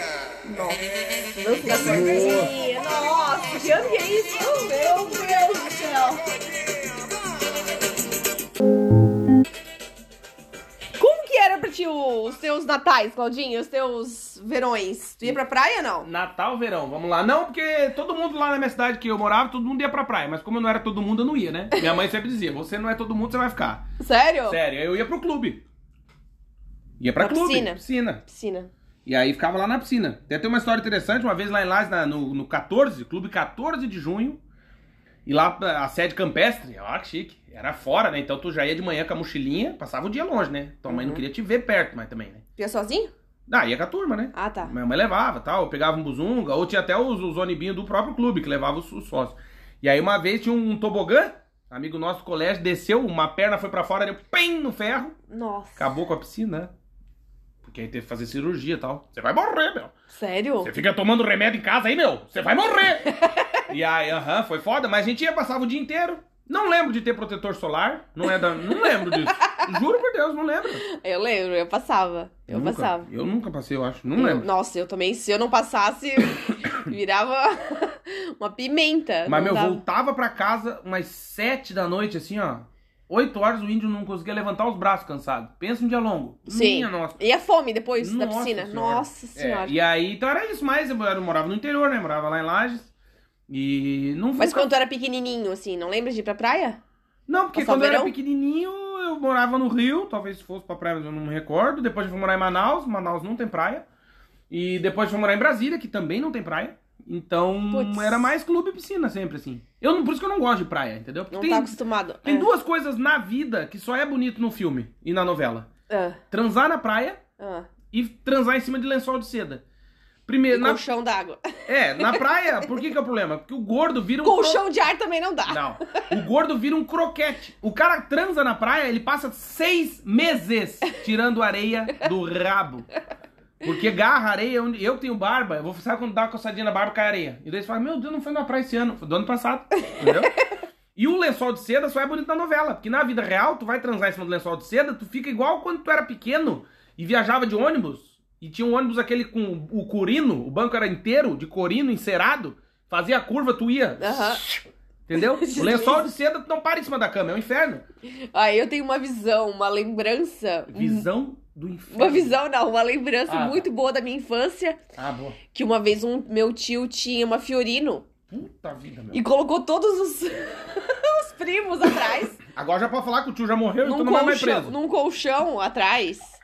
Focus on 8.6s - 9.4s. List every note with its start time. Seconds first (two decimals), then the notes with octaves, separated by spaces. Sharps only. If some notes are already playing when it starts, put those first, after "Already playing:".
Already playing: G#3 C4
8.90 A2
9.28 C4